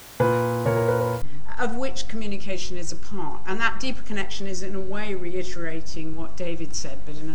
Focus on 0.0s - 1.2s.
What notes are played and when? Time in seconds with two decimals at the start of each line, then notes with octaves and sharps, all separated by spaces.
0.20 A#2 B4
0.65 A#2 A#4 C#5
0.77 A#4
0.88 B4
1.00 B4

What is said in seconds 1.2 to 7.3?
of which communication is a part. And that deeper connection is, in a way, reiterating what David said, but in a